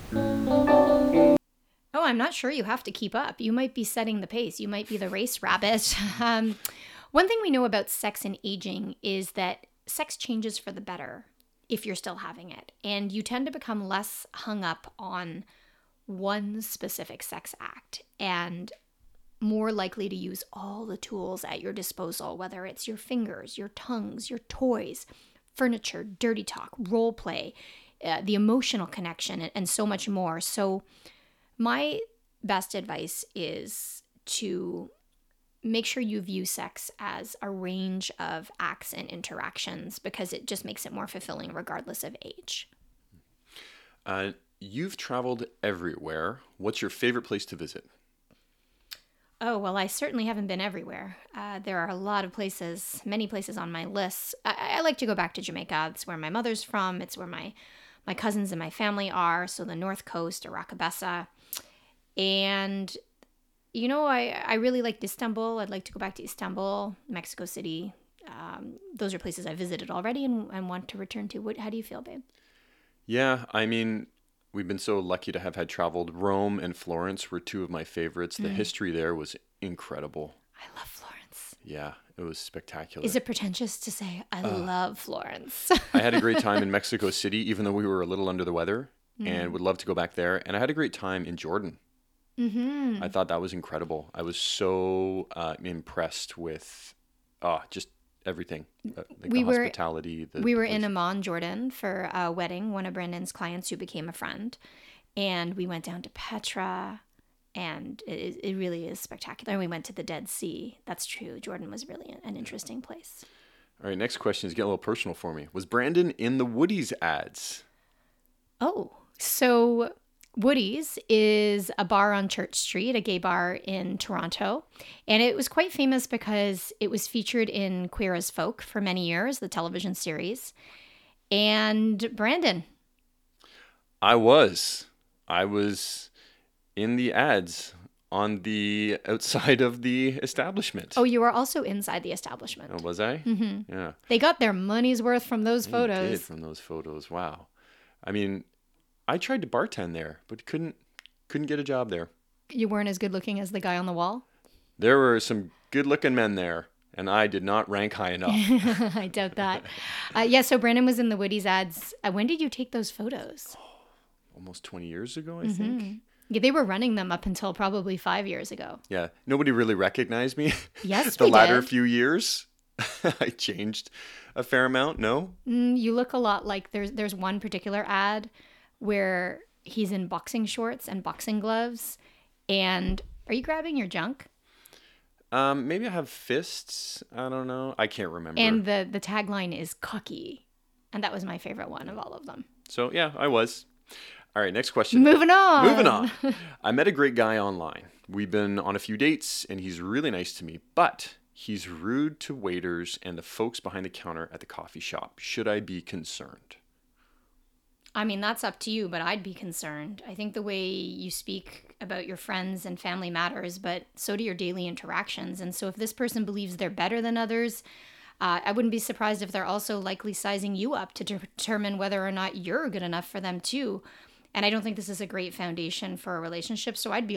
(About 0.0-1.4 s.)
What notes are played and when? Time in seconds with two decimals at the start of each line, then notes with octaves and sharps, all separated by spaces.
0.12 A2 C#4
0.47 C4 D4
0.67 C4 C#4 D#4 F#4 D5 A5
0.86 C4 D4
1.13 E3 C4 D4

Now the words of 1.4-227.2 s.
oh i'm not sure you have to keep up. You might be setting the pace. You might be the race rabbit. Um, one thing we know about sex and aging is that sex changes for the better if you're still having it. And you tend to become less hung up on one specific sex act. And more likely to use all the tools at your disposal, whether it's your fingers, your tongues, your toys, furniture, dirty talk, role play, uh, the emotional connection, and, and so much more. So, my best advice is to make sure you view sex as a range of acts and interactions because it just makes it more fulfilling regardless of age. Uh, you've traveled everywhere. What's your favorite place to visit? Oh, well, I certainly haven't been everywhere. Uh, there are a lot of places, many places on my list. I, I like to go back to Jamaica. It's where my mother's from, it's where my, my cousins and my family are. So the North Coast, Oracabessa. And you know, I, I really liked Istanbul. I'd like to go back to Istanbul, Mexico City. Um, those are places I visited already and, and want to return to. What, how do you feel, babe? Yeah, I mean, we've been so lucky to have had traveled. Rome and Florence were two of my favorites. The history there was incredible. I love Florence. Yeah, it was spectacular. Is it pretentious to say I love Florence? I had a great time in Mexico City, even though we were a little under the weather, and would love to go back there. And I had a great time in Jordan. Mm-hmm. I thought that was incredible. I was so uh, impressed with uh, just everything. Uh, like We the were- hospitality. The, we were the in. Amman, Jordan for a wedding, one of Brandon's clients who became a friend. And we went down to Petra, and it, it really is spectacular. And we went to the Dead Sea. That's true. Jordan was really an interesting place. All right, next question is getting a little personal for me. Was Brandon in the Woody's ads? Oh, so Woody's is a bar on Church Street, a gay bar in Toronto. And it was quite famous because it was featured in Queer as Folk for many years, the television series. And Brandon, I was. I was in the ads on the outside of the establishment. oh, you were also inside the establishment. Oh, was I? Mm-hmm. Yeah. They got their money's worth from those Did photos. from those photos. Wow. I mean, I tried to bartend there, but couldn't couldn't get a job there. You weren't as good looking as the guy on the wall. There were some good-looking men there, and I did not rank high enough. I doubt that. Uh, yeah, so Brandon was in the Woody's ads. Uh, when did you take those photos? Almost 20 years ago, I Mm-hmm. think. Yeah, they were running them up until probably five years ago. Yeah. Nobody really recognized me. Yes, the latter did. few years, I changed a fair amount. No. Mm, You look a lot like there's there's one particular ad where he's in boxing shorts and boxing gloves. And are you grabbing your junk? Um, maybe I have fists. I don't know. I can't remember. And the the tagline is cocky, and that was my favorite one of all of them. so yeah, I was. All right, next question. Moving on. Moving on. I met a great guy online. We've been on a few dates, and he's really nice to me, but he's rude to waiters and the folks behind the counter at the coffee shop. Should I be concerned? I mean, that's up to you, but I'd be concerned. I think the way you speak about your friends and family matters, but so do your daily interactions. And so if this person believes they're better than others, uh, I wouldn't be surprised if they're also likely sizing you up to determine whether or not you're good enough for them, too. And I don't think this is a great foundation for a relationship, so I'd be